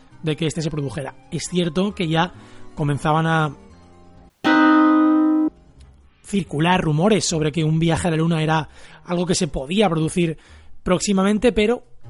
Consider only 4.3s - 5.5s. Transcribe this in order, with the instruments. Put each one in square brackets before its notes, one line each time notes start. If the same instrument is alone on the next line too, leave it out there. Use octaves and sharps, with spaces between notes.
[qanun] C4 D#4 B4